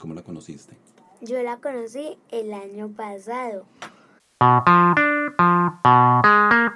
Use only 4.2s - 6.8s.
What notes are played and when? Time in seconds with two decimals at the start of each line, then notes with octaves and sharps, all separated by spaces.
4.41 B2
4.67 F3
4.97 D4
5.39 F3
5.85 B2
6.24 G#3
6.51 A#3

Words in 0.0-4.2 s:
¿Cómo la conociste? Yo la conocí el año pasado.